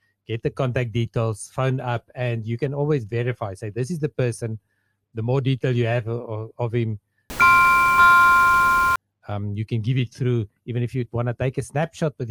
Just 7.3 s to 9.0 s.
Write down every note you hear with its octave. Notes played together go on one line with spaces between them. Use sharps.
C6 F6 D7
C6 F6